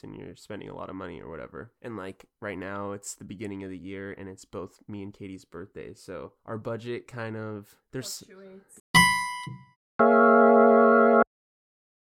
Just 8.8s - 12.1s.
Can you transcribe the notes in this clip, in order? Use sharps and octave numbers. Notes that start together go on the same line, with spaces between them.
B5 C6
A#3 G#4 C#5 E5 F5